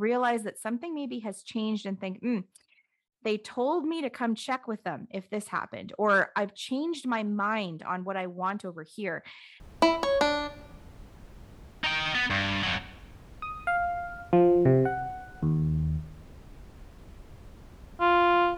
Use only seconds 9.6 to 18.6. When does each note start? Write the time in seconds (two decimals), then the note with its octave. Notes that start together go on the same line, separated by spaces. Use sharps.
9.82 E4
10.03 C#5
10.21 D4
11.84 D#4 G5
12.15 B3
12.30 G2
12.63 F2 F#3
13.42 D#6
13.67 F5
14.33 F3
14.65 C3
14.85 F#5
15.43 D#2
18.01 F4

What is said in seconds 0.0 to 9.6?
realize that something maybe has changed and think mm, they told me to come check with them if this happened or I've changed my mind on what I want over here